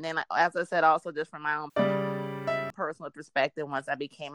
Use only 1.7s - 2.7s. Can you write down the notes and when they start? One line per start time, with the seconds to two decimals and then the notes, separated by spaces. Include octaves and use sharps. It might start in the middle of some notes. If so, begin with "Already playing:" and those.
1.76 C#3 G3 D5
2.47 E5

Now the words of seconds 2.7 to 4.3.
personal perspective, once I became